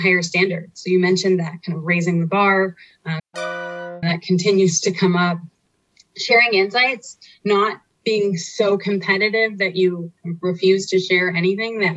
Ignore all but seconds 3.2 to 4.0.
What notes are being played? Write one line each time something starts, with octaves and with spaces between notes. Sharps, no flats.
F3 D#5 B5 D6 F#6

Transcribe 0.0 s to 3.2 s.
higher standard. So you mentioned that kind of raising the bar, uh,